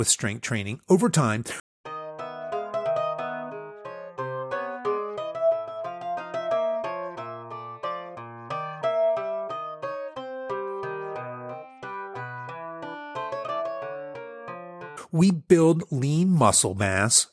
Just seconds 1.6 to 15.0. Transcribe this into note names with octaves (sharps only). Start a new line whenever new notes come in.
D#3 D#5
B3 E5
G#3 F5
E5
D#3
D#5
B3 E5
G#3
F3 C#5
C3 C5
B3 C#5
G#3 D5
E3 D#5
E5
A2 E5
E5
F3 F5
F5
D#4 F5
E5
A#3 E5
F3 C#5
A#2 E5
A3 D5
F3 D5
A#2
D#3 D5
A#3 E5
G3 E5
D#3 D#5
D#4 C#5
C4 C5
G3
D#3
B2
C4
G3 B4
B2 B4
E3
D4
A3 C5
C#5
D#5
E3 D5
C#5
D3
A#3
F3
D3